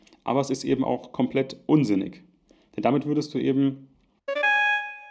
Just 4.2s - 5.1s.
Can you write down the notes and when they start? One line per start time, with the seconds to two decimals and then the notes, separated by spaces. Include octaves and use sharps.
4.28 C#5
4.36 D5
4.43 G#5